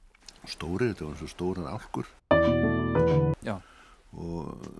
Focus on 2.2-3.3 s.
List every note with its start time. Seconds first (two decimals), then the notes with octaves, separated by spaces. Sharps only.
2.31 E2 D5
2.47 B2
2.63 A3
2.79 E4
2.95 E2 B4
3.11 D3